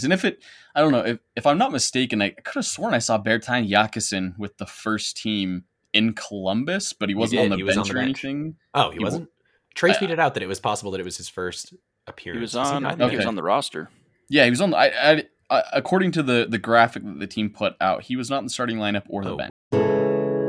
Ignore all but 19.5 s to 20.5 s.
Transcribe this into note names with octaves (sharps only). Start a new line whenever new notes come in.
C#3 E3 G#3 A4